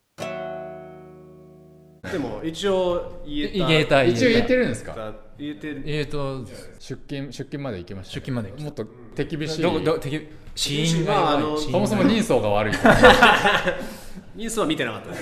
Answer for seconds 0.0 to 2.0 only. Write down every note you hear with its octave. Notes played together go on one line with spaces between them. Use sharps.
D#2 F#3 E5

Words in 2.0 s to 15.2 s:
まあでも一応言えた。言えた一応言ってるんですか？言えてる。とえっと出勤出勤まで行きました。出勤まで行きまもっと手厳しい。どこど敵死因がまああの弱い。そもそも人相が悪い。ニュースは見てなかったです。